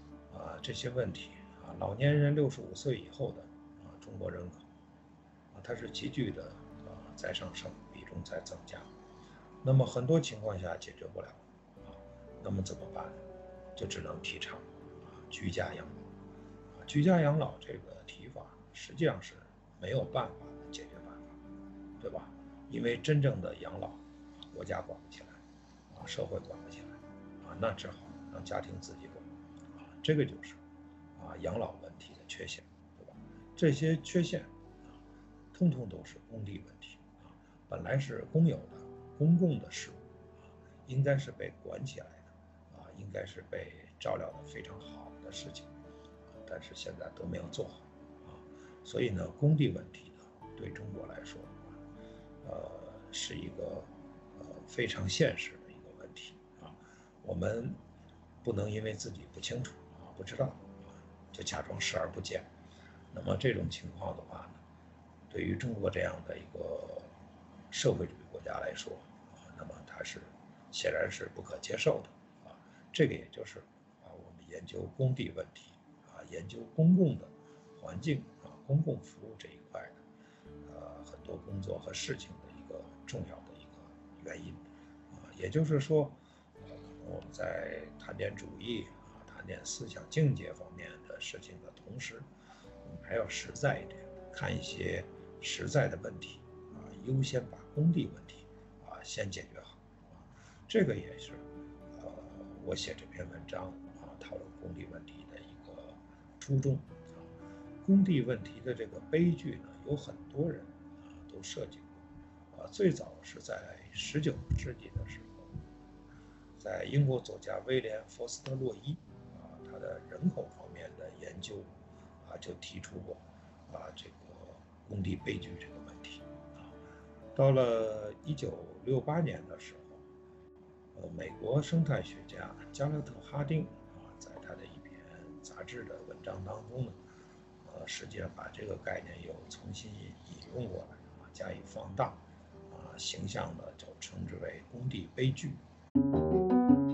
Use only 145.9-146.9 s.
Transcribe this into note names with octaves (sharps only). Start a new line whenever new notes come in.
C#3
D#2
F#3
B3
C#3